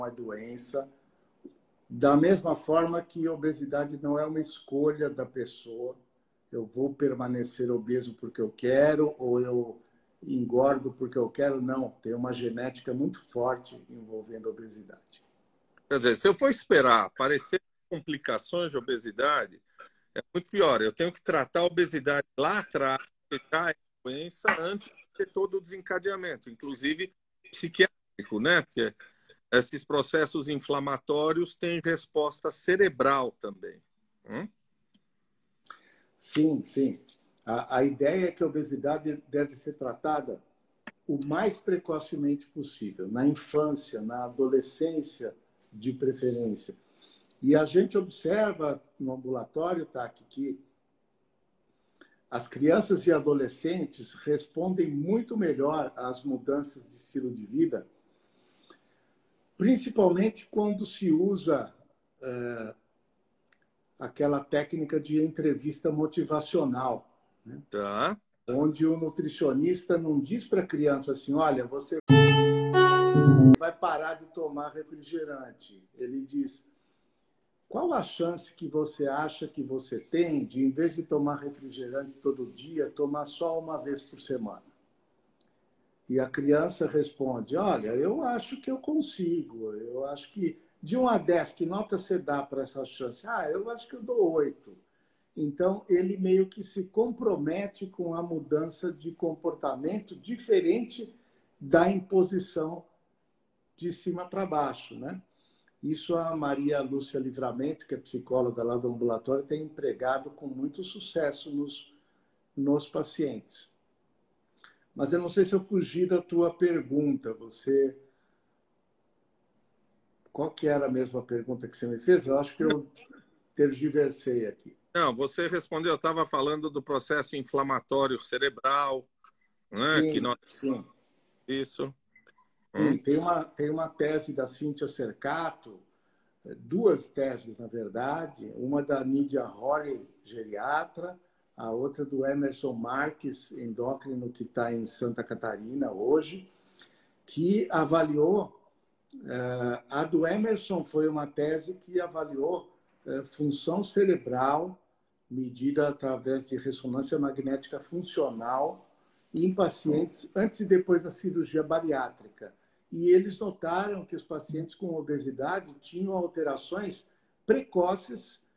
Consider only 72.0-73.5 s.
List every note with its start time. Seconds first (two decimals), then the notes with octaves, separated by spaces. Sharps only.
72.09 C#3 A4
72.74 F#4
73.14 D3
73.27 C#3
73.38 C3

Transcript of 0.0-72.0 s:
é doença. Da mesma forma que obesidade não é uma escolha da pessoa. Eu vou permanecer obeso porque eu quero ou eu engordo porque eu quero. Não, tem uma genética muito forte envolvendo obesidade. Quer dizer, se eu for esperar aparecer complicações de obesidade, é muito pior. Eu tenho que tratar a obesidade lá atrás, já é doença, antes ter todo o desencadeamento, inclusive psiquiátrico, né? Porque esses processos inflamatórios têm resposta cerebral também. Hum? Sim, sim. A, a ideia é que a obesidade deve ser tratada o mais precocemente possível, na infância, na adolescência, de preferência. E a gente observa no ambulatório, tá, que as crianças e adolescentes respondem muito melhor às mudanças de estilo de vida, principalmente quando se usa é, aquela técnica de entrevista motivacional. Né? Tá. Onde o nutricionista não diz para a criança assim: olha, você